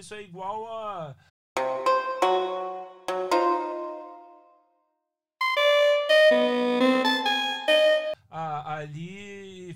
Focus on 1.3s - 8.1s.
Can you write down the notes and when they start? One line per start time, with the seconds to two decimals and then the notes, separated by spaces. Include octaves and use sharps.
1.57 C3
1.86 C5
2.22 F#3 F#4
3.08 F#3
3.31 D#4 F4 C5
5.41 C6
5.56 D5
6.09 D#5
6.31 B3
6.80 C4
7.04 A5
7.25 G#5
7.68 D#5